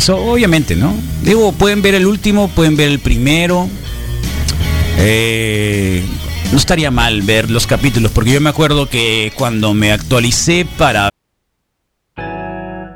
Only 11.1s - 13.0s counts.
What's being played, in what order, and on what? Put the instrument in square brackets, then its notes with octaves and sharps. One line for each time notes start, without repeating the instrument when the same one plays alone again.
[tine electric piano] G#1 B4 A6 [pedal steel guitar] E3 F#3 G#5